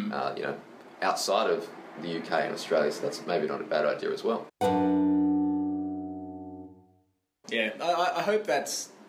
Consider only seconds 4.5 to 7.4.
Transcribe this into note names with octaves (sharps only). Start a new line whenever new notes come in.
F#2 C#3 D4 B4 F#5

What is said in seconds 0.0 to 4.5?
uh, you know, outside of the UK and Australia. So that's maybe not a bad idea as well.